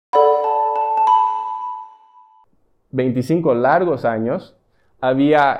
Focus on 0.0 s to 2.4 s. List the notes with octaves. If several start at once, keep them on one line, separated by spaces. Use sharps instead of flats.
A4 D5 F#5 B5
A5
A5
A5
B5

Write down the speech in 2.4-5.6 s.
25 largos años. Había